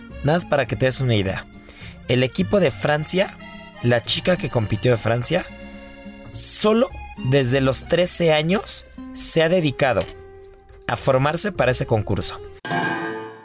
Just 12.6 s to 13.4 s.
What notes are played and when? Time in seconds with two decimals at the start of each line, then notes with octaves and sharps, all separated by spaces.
12.65 B2
12.71 F2
12.76 B2
12.82 A2